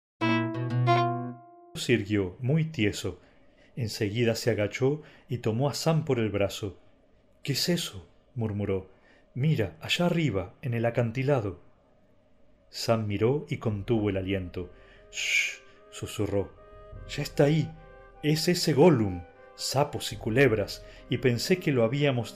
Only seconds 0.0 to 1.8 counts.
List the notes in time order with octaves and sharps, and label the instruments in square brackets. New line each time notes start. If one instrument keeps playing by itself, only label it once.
[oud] A#2 [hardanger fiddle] E4
[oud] B2
B2
[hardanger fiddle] F4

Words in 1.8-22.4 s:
sirvió, muy tieso. Enseguida se agachó y tomó a Sam por el brazo. ¿Qué es eso? murmuró. Mira, allá arriba, en el acantilado. Sam miró y contuvo el aliento. Shh, susurró. Ya está ahí. Es ese Gollum. Sapos y culebras. Y pensé que lo habíamos